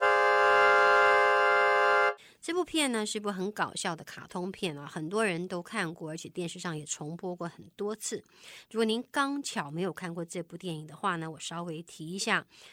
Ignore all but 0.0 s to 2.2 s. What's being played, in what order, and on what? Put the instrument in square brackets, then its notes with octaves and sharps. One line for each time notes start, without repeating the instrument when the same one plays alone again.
[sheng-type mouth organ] G#4 C5 D5 F5 C6 F6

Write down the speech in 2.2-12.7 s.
这部片呢是一部很搞笑的卡通片啊，很多人都看过，而且电视上也重播过很多次。如果您刚巧没有看过这部电影的话呢，我稍微提一下，